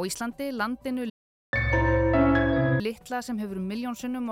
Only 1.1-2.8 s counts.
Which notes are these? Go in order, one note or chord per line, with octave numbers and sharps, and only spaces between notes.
C2 A2 C#5 A6 C#7
E4 C5 A#5
C#4 E5
G#6
C3 B4